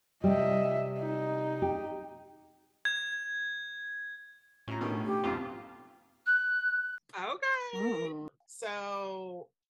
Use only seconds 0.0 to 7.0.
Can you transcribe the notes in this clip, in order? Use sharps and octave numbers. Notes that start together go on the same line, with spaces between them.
C3 G3 D#5 E5
D#4
G4
G#6
A2 C#4 F4 A#5 B5
B2 D#3 A3 C#4 D4 A4
G4
B1 F2 G#2 C#4 F4
F#6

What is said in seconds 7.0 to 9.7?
Okay. Mm. So